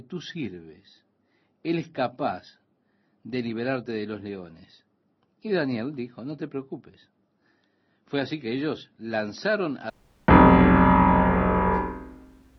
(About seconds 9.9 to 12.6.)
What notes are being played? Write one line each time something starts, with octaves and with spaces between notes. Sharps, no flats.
F1 B1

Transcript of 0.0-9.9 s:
tú sirves, Él es capaz de liberarte de los leones. Y Daniel dijo, no te preocupes, fue así que ellos lanzaron a